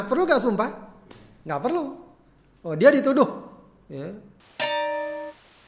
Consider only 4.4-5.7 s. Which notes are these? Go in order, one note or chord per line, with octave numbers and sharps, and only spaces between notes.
D#4 D5 A#5